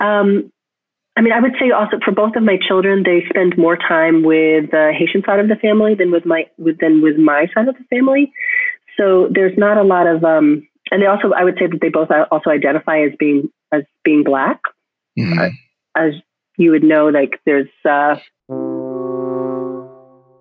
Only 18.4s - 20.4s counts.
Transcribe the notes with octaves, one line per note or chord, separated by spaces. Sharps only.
C3 E4
F#4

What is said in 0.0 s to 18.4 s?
Um, I mean, I would say also for both of my children, they spend more time with the Haitian side of the family than with my than with my side of the family. So there's not a lot of, um, and they also, I would say that they both also identify as being as being black. Mm-hmm. Uh, as you would know, like there's uh,